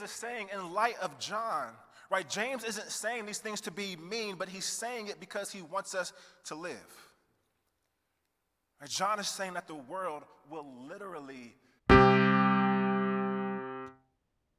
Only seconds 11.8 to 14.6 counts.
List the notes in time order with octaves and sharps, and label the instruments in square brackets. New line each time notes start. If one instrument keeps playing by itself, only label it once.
[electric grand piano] C3 G4 [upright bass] G3 C4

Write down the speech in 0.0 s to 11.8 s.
is saying in light of John, right, James isn't saying these things to be mean, but he's saying it because he wants us to live. John is saying that the world will literally